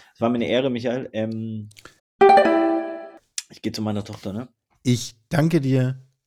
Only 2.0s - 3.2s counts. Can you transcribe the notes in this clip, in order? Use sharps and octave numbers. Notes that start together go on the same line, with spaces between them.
G4
G5
D5
E4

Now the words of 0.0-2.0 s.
Es war mir eine Ehre, Michael. Ähm,